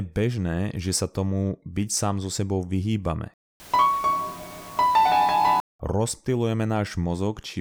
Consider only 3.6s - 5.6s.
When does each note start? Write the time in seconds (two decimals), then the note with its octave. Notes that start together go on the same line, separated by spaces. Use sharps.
3.74 B5
3.79 C#6
4.04 C#6
4.79 B5
4.95 A5
5.05 F#5
5.12 G#5
5.29 G#5
5.45 B5